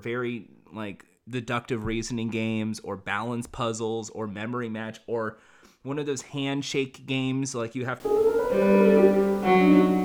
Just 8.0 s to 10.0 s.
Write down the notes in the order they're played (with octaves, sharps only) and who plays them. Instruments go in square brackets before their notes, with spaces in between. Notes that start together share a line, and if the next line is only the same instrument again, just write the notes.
[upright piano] G#4
A4
A#4
B4
[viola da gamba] G3 [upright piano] C5
[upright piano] B4
A#4
A4
G4
[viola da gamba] F#3 [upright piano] F#4
[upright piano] D4
D#4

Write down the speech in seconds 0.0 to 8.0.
very like deductive reasoning games or balance puzzles or memory match or one of those handshake games like you have